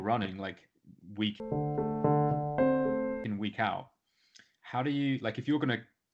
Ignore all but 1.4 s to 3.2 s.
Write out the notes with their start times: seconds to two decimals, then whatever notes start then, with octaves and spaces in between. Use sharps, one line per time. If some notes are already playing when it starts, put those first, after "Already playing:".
Already playing: A3 C5
1.52 D3
1.78 A3
2.04 D3
2.31 D3
2.58 C4 C5
2.85 A3